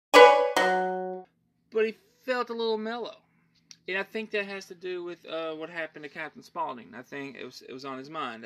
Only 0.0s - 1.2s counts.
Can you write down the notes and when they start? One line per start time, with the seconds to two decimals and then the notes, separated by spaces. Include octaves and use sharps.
0.14 B4 C#5 D5 G#5
0.56 F#3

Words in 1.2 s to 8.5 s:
But he felt a little mellow. And I think that has to do with uh, what happened to Captain Spaulding. I think it was it was on his mind.